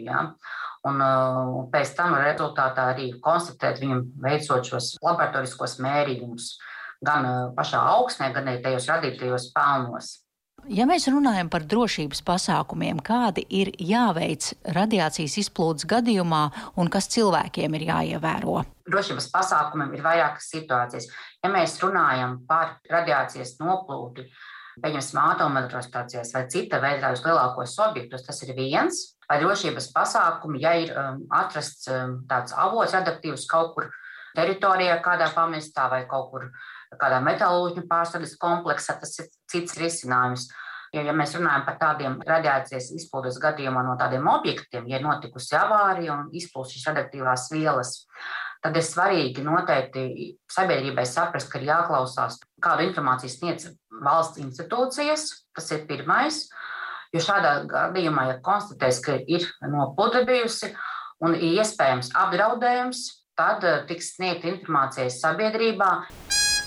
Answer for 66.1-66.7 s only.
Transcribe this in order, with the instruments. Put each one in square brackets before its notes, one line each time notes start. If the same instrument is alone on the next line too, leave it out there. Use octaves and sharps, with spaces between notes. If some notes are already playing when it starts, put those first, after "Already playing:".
[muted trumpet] G#5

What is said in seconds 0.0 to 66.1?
Ja. Un, uh, un pēc tam rezultātā arī konstatēt viņam veicot šos laboratoriskos mērījumus gan uh, pašā augsnē, gan arī tajos radītajos pelnos. Ja mēs runājam par drošības pasākumiem, kādi ir jāveic radiācijas izplūdes gadījumā un kas cilvēkiem ir jāievēro? Drošības pasākumiem ir vairākas situācijas. Ja mēs runājam par radiācijas noplūdi, pieņemsim, atomelektrostācijās vai cita veida uz lielākos objektus, tas ir viens vai drošības pasākumi, ja ir um, atrasts um, tāds avots radioaktīvs kaut kur teritorijā, kādā pamestā vai kaut kur kādā metālūžņu pārstrādes kompleksā, tas ir cits risinājums. Ja, ja mēs runājam par tādiem radiācijas izplūdes gadījumiem no tādiem objektiem, ja ir notikusi avārija un izplūst šīs radioaktīvās vielas, tad ir svarīgi noteikti sabiedrībai saprast, ka ir jāklausās, kādu informāciju sniedz valsts institūcijas. Tas ir pirmais. Jo šādā gadījumā, ja konstatēs, ka ir noplūde bijusi un ir iespējams apdraudējums, tad eh, tiks sniegta informācija sabiedrībā,